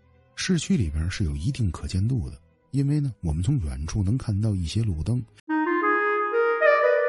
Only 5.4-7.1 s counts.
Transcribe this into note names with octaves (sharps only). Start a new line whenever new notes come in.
D#4
F4
G#4
A#4
D#5
D5
B4